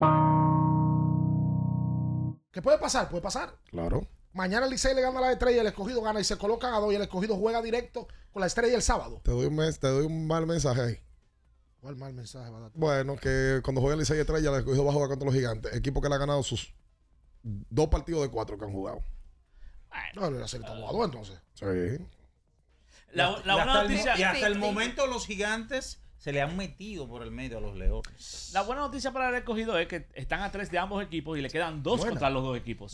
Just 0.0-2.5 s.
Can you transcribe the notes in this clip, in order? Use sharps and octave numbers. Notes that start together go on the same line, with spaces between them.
B1 F#2 D#3 D#5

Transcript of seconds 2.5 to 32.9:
¿Qué puede pasar? Puede pasar. Claro. Mañana el Licey le gana a la estrella, el escogido gana y se colocan a dos y el escogido juega directo con la estrella el sábado. Te doy un, mes- te doy un mal mensaje ahí. ¿Cuál mal mensaje va a dar? Bueno, que cuando juega Licey y Estrella, el escogido va a jugar contra los gigantes. Equipo que le ha ganado sus dos partidos de cuatro que han jugado. No, le acertó a dos entonces. Sí. La, la y buena hasta el noticia. y hasta el momento los gigantes se le han metido por el medio a los leones. La buena noticia para el escogido es que están a tres de ambos equipos y le quedan dos contra los dos equipos.